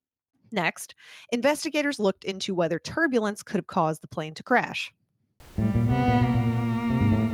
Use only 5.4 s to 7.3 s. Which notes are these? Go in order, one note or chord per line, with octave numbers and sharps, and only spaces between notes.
A2 G3
A#2
C3 B3
A#2
B2 A#3
A#2
C3
G#2
A2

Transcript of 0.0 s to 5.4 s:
Next, investigators looked into whether turbulence could have caused the plane to crash.